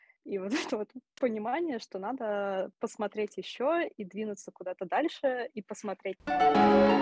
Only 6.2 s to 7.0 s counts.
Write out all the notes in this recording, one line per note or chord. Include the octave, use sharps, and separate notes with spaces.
D4 F#5
A4 F#5
G#3 C#4 E4 G#5
F#4 C#5
A4 A#5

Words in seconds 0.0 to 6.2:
И вот это вот понимание, что надо посмотреть еще и двинуться куда-то дальше, и посмотреть